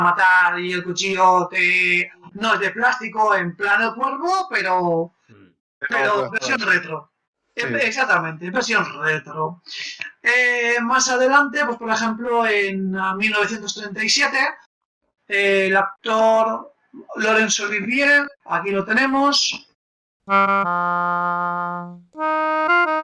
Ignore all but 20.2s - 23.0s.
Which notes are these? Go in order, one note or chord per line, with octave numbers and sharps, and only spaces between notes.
G3
G3
F3
D#4
F4
D#4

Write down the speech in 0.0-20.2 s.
a matar y el cuchillo te... no es de plástico en plano cuervo, pero, Mm. pero pues, versión retro. Sí. Eh, Exactamente, versión retro. Eh, más adelante, pues por ejemplo, en ah, 1937, eh, el actor Laurence Olivier, aquí lo tenemos,